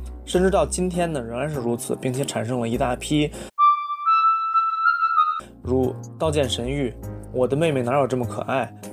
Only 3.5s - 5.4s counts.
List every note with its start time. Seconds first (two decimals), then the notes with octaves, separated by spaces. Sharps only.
3.58 D6
4.06 E6
4.53 E6
4.69 E6
4.85 F6
5.00 E6
5.16 D#6